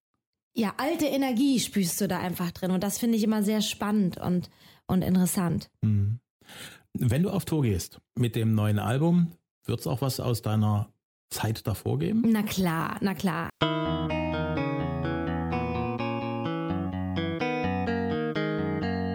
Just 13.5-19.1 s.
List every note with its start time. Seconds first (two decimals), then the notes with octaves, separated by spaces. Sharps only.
13.62 D#3 E4
13.86 E2
14.10 E2 D#4
14.34 D#3
14.57 C#3 C#4
14.80 E2
15.05 E3
15.27 E2
15.52 A#2 B3
15.75 A#2
15.99 A#2 C#4
16.22 A#2
16.45 E3
16.70 F#2
16.93 F#2
17.17 E3
17.40 D#3 B3
17.64 F#2
17.87 F#2 A#3
18.11 D#3
18.36 D#3 G#3
18.59 F#2
18.82 F#2 A#3